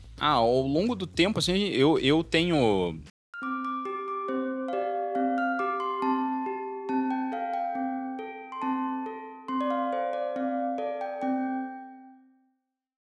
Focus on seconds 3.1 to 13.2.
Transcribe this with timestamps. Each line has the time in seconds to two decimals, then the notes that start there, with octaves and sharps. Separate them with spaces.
3.34 F6
3.42 C4 D6
3.65 D6
3.85 G4 D6
4.08 D6
4.28 C4 C5
4.68 F5
4.73 G4 D5
5.15 C4 F5
5.38 F6
5.59 G4 D6
5.80 C6
6.02 C4 A5
6.46 G4
6.89 C4 A5
7.11 G5
7.32 A4 F5
7.54 G5
7.75 C4
8.19 A4
8.52 C6
8.62 C4 A5
9.06 A4
9.48 C4 C6
9.61 D5
9.70 F5
9.93 A4 C5
10.13 D5
10.36 C4 F5
10.78 A4 D5
11.01 G5
11.22 C4 G5